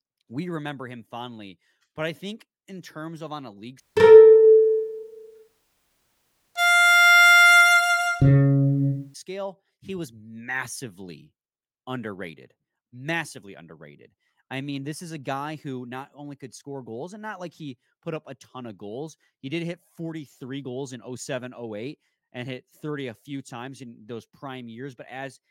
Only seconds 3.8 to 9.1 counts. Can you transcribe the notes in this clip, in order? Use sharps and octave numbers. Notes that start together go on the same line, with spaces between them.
A4 A#4
F5
C#3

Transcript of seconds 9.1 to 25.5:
scale, he was massively underrated, massively underrated. I mean, this is a guy who not only could score goals and not like he put up a ton of goals. He did hit 43 goals in 07, 08 and hit 30 a few times in those prime years. But as